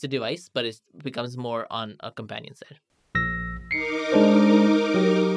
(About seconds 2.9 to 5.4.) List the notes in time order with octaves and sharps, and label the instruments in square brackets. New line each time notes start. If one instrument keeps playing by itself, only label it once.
[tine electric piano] A#1 E6 A#6
[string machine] D#4 A#4 D6 [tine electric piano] C7 C#7
[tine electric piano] G#3 D4 C5
F#3 G4